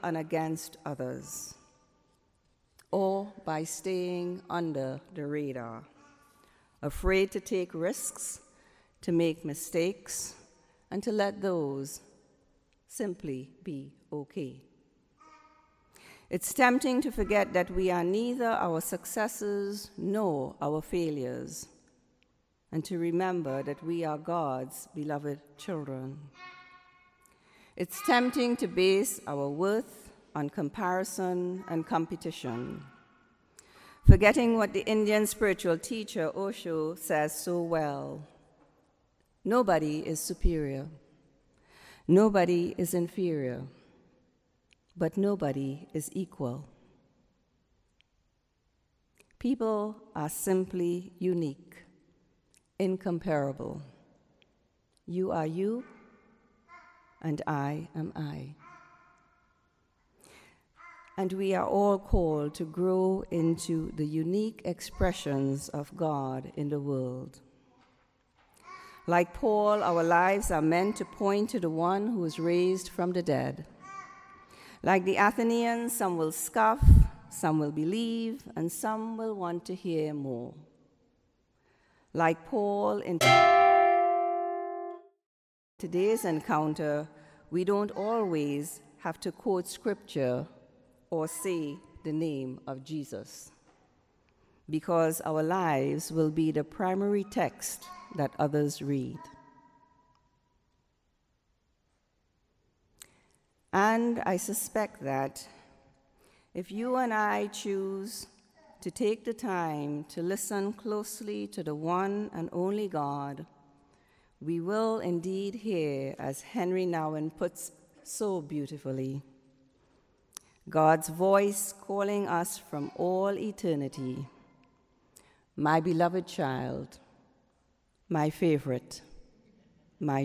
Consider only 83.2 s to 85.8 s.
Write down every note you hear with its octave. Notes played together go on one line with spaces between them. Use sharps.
F4 G4 E5